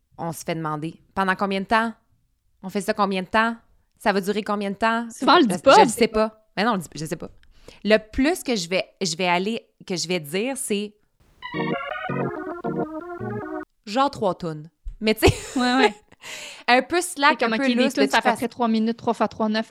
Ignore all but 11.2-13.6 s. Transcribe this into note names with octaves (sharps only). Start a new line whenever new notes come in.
B5
D#3 F#3 A#3 A#5 C#6
C#5 F5
D#5 F#5
C#3 F#3 A#3 B4 D#5
F4 G#4
D#4 F#4
D#4
F4
D#3 F#3 A#3 F4
F4
D#4
F4
A#2 G#3 F#4
G#4
D#4 F#4